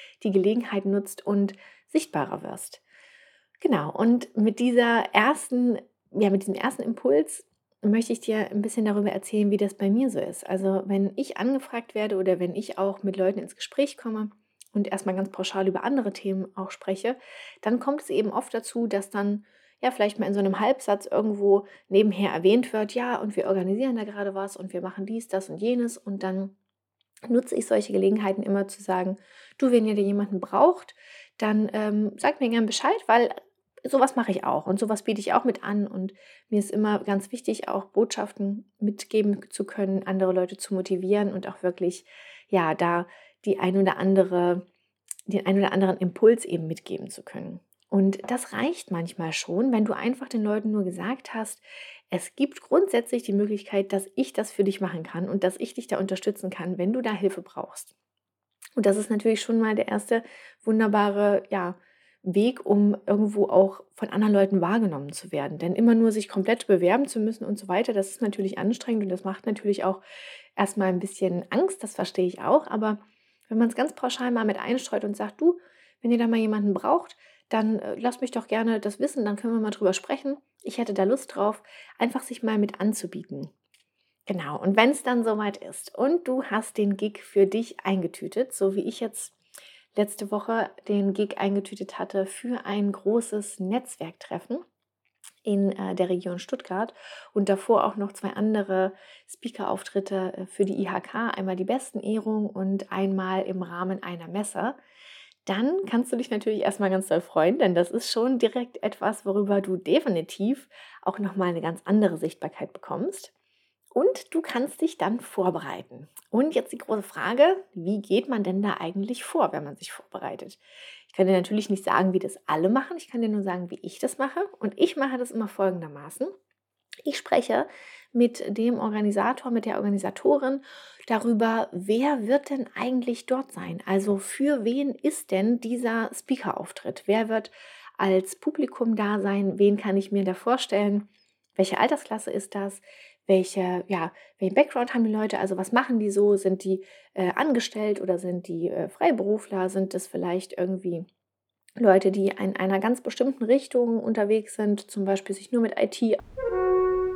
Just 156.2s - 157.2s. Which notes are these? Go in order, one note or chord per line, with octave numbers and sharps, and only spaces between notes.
C5
A#4
F#4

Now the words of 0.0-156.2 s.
die Gelegenheit nutzt und sichtbarer wirst. Genau, und mit dieser ersten, ja, mit diesem ersten Impuls möchte ich dir ein bisschen darüber erzählen, wie das bei mir so ist. Also, wenn ich angefragt werde oder wenn ich auch mit Leuten ins Gespräch komme und erstmal ganz pauschal über andere Themen auch spreche, dann kommt es eben oft dazu, dass dann ja vielleicht mal in so einem Halbsatz irgendwo nebenher erwähnt wird, ja, und wir organisieren da gerade was und wir machen dies, das und jenes und dann nutze ich solche Gelegenheiten immer zu sagen, du, wenn ihr da jemanden braucht, dann ähm, sagt mir gern Bescheid, weil sowas mache ich auch und sowas biete ich auch mit an und mir ist immer ganz wichtig, auch Botschaften mitgeben zu können, andere Leute zu motivieren und auch wirklich, ja, da die ein oder andere, den ein oder anderen Impuls eben mitgeben zu können. Und das reicht manchmal schon, wenn du einfach den Leuten nur gesagt hast, es gibt grundsätzlich die Möglichkeit, dass ich das für dich machen kann und dass ich dich da unterstützen kann, wenn du da Hilfe brauchst. Und das ist natürlich schon mal der erste wunderbare ja, Weg, um irgendwo auch von anderen Leuten wahrgenommen zu werden. Denn immer nur sich komplett bewerben zu müssen und so weiter, das ist natürlich anstrengend und das macht natürlich auch erstmal ein bisschen Angst, das verstehe ich auch. Aber wenn man es ganz pauschal mal mit einstreut und sagt, du, wenn ihr da mal jemanden braucht, dann äh, lasst mich doch gerne das wissen, dann können wir mal drüber sprechen. Ich hätte da Lust drauf, einfach sich mal mit anzubieten. Genau, und wenn es dann soweit ist und du hast den Gig für dich eingetütet, so wie ich jetzt letzte Woche den Gig eingetütet hatte für ein großes Netzwerktreffen in äh, der Region Stuttgart und davor auch noch zwei andere Speaker-Auftritte äh, für die IHK, einmal die besten Ehrung und einmal im Rahmen einer Messe. Dann kannst du dich natürlich erstmal ganz doll freuen, denn das ist schon direkt etwas, worüber du definitiv auch nochmal eine ganz andere Sichtbarkeit bekommst. Und du kannst dich dann vorbereiten. Und jetzt die große Frage, wie geht man denn da eigentlich vor, wenn man sich vorbereitet? Ich kann dir natürlich nicht sagen, wie das alle machen. Ich kann dir nur sagen, wie ich das mache. Und ich mache das immer folgendermaßen. Ich spreche mit dem Organisator, mit der Organisatorin darüber, wer wird denn eigentlich dort sein? Also für wen ist denn dieser Speaker-Auftritt? Wer wird als Publikum da sein? Wen kann ich mir da vorstellen? Welche Altersklasse ist das? welche, ja, welchen Background haben die Leute, also was machen die so, sind die äh, angestellt oder sind die äh, Freiberufler, sind es vielleicht irgendwie Leute, die in einer ganz bestimmten Richtung unterwegs sind, zum Beispiel sich nur mit IT